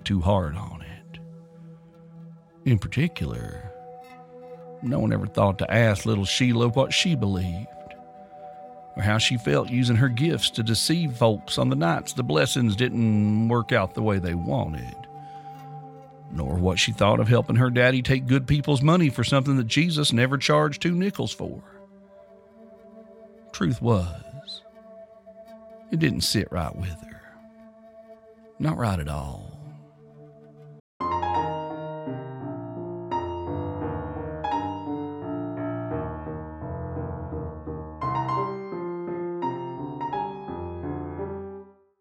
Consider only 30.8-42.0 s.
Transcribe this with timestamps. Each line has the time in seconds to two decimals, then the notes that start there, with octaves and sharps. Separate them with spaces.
31.00 F2 C6
31.11 A#5
31.22 G#5
31.34 D#3 A#5
31.70 D#3
32.06 C3
32.40 A#1
32.76 F3
33.11 F2 A#5
33.47 G1
33.81 D#2
34.16 D#3
34.44 G#5
34.51 G2 A#5
34.86 D3
35.21 A#1
35.57 A#1
35.91 D#2
36.26 D#2
36.61 F1
36.96 D#2
37.32 D#2
37.67 D#2
38.01 C2 C6
38.15 A#5
38.28 C6
38.37 G3
38.72 F3
39.07 F3
39.42 C3 A#5
39.77 D2
40.01 A#5
40.12 G3 G#5
40.48 F2
40.83 D2
41.18 G3